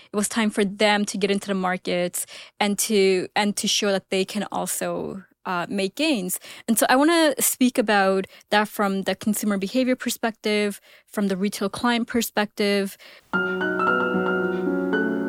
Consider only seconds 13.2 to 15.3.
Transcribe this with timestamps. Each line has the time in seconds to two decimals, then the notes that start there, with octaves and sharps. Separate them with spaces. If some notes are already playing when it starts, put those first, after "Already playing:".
13.33 F#3 F6
13.61 D#4 F#6
13.79 E6
13.87 B3 F6
14.00 F6
14.14 F#3
14.26 F6
14.40 F3
14.66 C#4
14.92 A3 F#6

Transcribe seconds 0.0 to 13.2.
It was time for them to get into the markets and to, and to show that they can also uh, make gains. And so I want to speak about that from the consumer behavior perspective, from the retail client perspective,